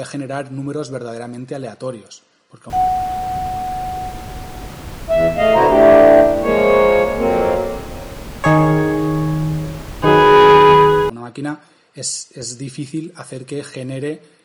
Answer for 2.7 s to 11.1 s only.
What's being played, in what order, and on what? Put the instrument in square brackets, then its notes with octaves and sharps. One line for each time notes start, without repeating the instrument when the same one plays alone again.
[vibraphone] F#5
[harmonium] E2 E5
A3 D#5 F5
B2 D3 E4 F#4 C5 A#5
E3 A3 D4 G4
F3 G#3 A#3 C#5
F2 F#3 A#3 C4
[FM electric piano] D#3 G#4 C#5
[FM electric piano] D#3 F#3 [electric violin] G#4 [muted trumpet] B4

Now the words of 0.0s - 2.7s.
generar números verdaderamente aleatorios, porque